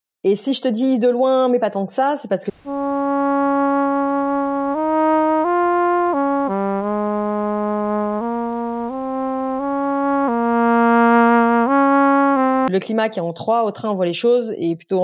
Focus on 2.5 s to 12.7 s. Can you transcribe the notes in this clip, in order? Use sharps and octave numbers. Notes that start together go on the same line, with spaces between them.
C#4
D#4
F4
C#4
G3
G#3
A#3
C4
C#4
A#3
C#4
C4